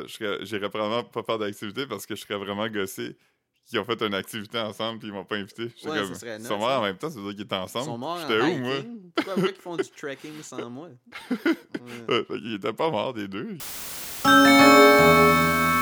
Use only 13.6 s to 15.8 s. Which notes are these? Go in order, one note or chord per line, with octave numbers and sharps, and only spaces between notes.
C#4 E6 G6
A#3 A6 C#7
D4 G#4 C#6 A6
E2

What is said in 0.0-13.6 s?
je serais- J'irais probablement pas faire d'activité parce que je serais vraiment gossé qu'ils ont fait une activité ensemble puis ils m'ont pas invité. Ouais, comme, ça ils sont morts en même temps, ça veut dire qu'ils étaient ensemble. Ils sont morts en J'étais où, moi? Pourquoi, ils font du trekking sans moi? Ouais. Ouais, qu'ils étaient pas morts, les deux.